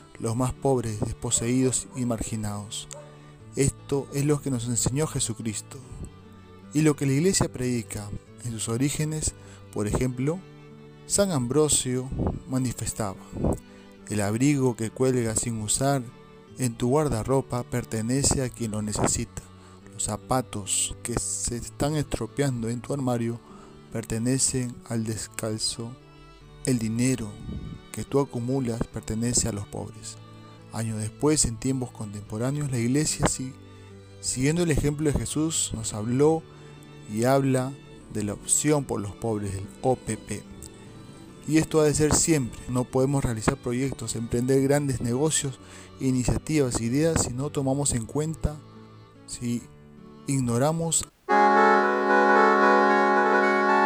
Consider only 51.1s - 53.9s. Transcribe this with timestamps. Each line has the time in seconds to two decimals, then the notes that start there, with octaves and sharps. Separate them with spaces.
51.29 G#3 C#4 F#4 G#4
51.56 A4
51.82 B4
52.09 B4
52.28 B4
52.35 A4
52.61 B4
52.89 C#5
53.16 B4
53.24 A4
53.32 B4
53.42 F#5
53.68 A5